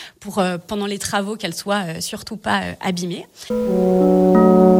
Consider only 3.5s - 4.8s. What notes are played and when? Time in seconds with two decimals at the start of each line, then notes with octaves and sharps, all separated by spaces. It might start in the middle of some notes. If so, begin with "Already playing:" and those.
Already playing: A3 B4
3.67 F#3 G4
4.01 D4
4.35 A3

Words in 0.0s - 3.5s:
pour euh, pendant les travaux qu'elle soit euh, surtout pas abîmée.